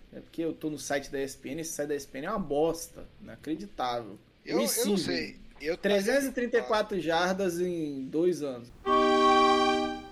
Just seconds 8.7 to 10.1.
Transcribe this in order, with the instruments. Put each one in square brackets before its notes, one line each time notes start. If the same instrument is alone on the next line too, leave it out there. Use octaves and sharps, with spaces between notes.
[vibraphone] B3 D#4 D#5 [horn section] G4 [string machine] G5 [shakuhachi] C#6